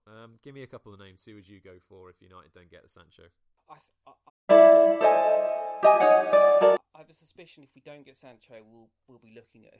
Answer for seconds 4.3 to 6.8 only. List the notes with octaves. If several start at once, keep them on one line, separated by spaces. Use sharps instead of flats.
E4 A4 D5 E5
A4 C5 D#5 G#5
G4 D#5 G#5
D#4 C#5 F#5
D5
F#4 A4 A#4 D5